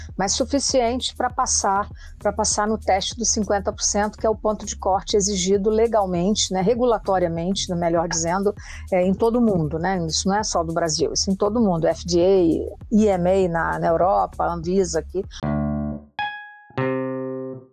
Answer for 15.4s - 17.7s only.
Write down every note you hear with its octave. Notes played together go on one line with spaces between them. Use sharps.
D2
G#5
C3